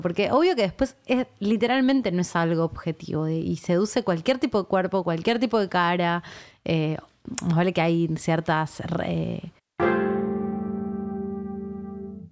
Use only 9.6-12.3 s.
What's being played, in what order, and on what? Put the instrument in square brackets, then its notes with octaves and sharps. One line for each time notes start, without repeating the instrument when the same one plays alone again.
[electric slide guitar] E2 G2 A3 [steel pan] F4 G#4 C5 [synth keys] G4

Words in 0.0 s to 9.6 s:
Porque obvio que después es, literalmente no es algo objetivo de- y seduce cualquier tipo de cuerpo, cualquier tipo de cara. Eh, vale que hay ciertas eh,